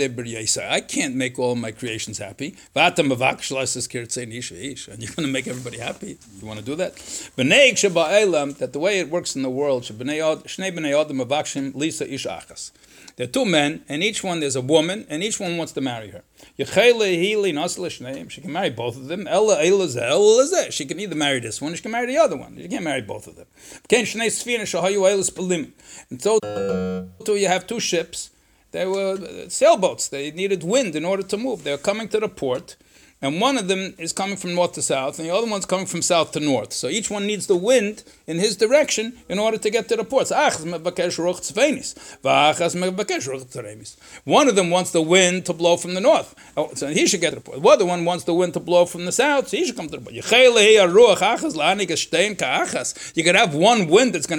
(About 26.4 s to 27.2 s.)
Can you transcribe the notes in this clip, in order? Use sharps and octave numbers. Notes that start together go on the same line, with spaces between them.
G#2
G2
F#2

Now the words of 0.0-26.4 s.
yesa. I can't make all my creations happy. Vata mavak shlasas kirtzei nish And you're going to make everybody happy. You want to do that? B'nei sheba elam, that the way it works in the world, shnei b'nei adam mavakshim lisa ish achas. There are two men, and each one there's a woman, and each one wants to marry her. She can marry both of them. She can either marry this one, or she can marry the other one. She can't marry both of them. And so